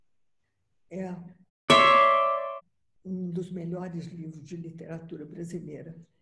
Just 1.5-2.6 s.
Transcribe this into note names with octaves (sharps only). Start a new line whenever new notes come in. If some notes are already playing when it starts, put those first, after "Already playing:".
C#5 D5 E5 C6